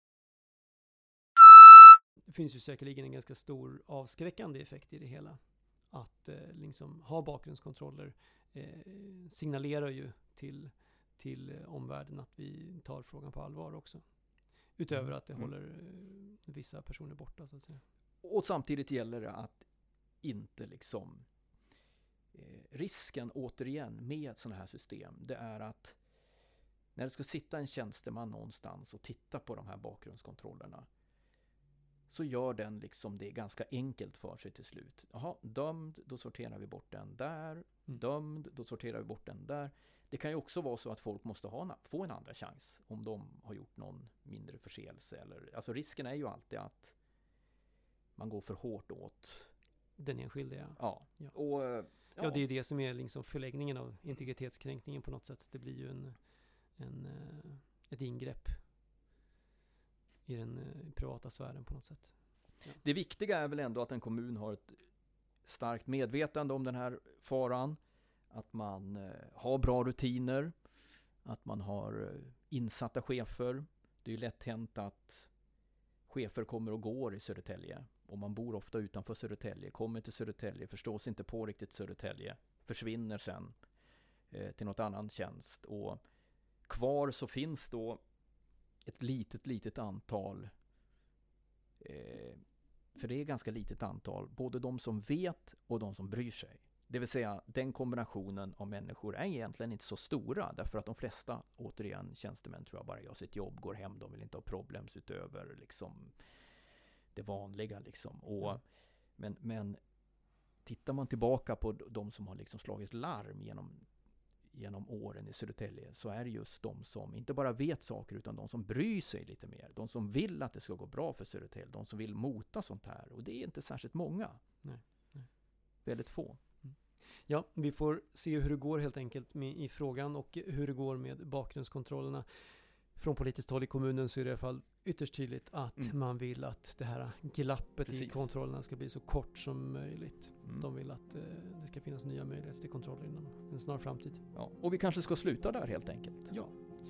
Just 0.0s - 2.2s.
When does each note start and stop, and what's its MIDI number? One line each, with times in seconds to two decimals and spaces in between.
1.39 1.92 88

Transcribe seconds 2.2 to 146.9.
finns ju säkerligen en ganska stor avskräckande effekt i det hela. Att eh, liksom ha bakgrundskontroller eh, signalerar ju till, till eh, omvärlden att vi tar frågan på allvar också. Utöver mm. att det mm. håller eh, vissa personer borta så att säga. Och samtidigt gäller det att inte liksom eh, risken återigen med sådana här system, det är att när det ska sitta en tjänsteman någonstans och titta på de här bakgrundskontrollerna så gör den liksom det ganska enkelt för sig till slut. Jaha, dömd, då sorterar vi bort den där. Mm. Dömd, då sorterar vi bort den där. Det kan ju också vara så att folk måste ha, få en andra chans om de har gjort någon mindre förseelse. Eller, alltså risken är ju alltid att man går för hårt åt den enskilde, ja. Ja, ja. Och, ja. ja det är det som är liksom förläggningen av integritetskränkningen på något sätt. Det blir ju en, en, eh, ett ingrepp i den eh, privata sfären på något sätt. Ja. Det viktiga är väl ändå att en kommun har ett starkt medvetande om den här faran. Att man eh, har bra rutiner. Att man har insatta chefer. Det är ju lätt hänt att chefer kommer och går i Södertälje. Och man bor ofta utanför Södertälje, kommer till Södertälje, förstås inte på riktigt Södertälje, försvinner sen eh, till något annan tjänst. Och kvar så finns då ett litet, litet antal eh, för det är ganska litet antal, både de som vet och de som bryr sig. Det vill säga, den kombinationen av människor är egentligen inte så stora, därför att de flesta, återigen, tjänstemän tror jag bara gör sitt jobb, går hem, de vill inte ha problems utöver liksom det vanliga liksom. Och, mm. men, men tittar man tillbaka på de som har liksom slagit larm genom genom åren i Södertälje så är det just de som inte bara vet saker utan de som bryr sig lite mer. De som vill att det ska gå bra för Södertälje. De som vill mota sånt här. Och det är inte särskilt många. Nej, nej. Väldigt få. Mm. Ja, vi får se hur det går helt enkelt med, i frågan och hur det går med bakgrundskontrollerna från politiskt håll i kommunen så är det i alla fall ytterst tydligt att mm. man vill att det här glappet Precis. i kontrollerna ska bli så kort som möjligt. Mm. De vill att eh, det ska finnas nya möjligheter till kontroller inom en snar framtid. Ja, och vi kanske ska sluta där helt enkelt. Ja.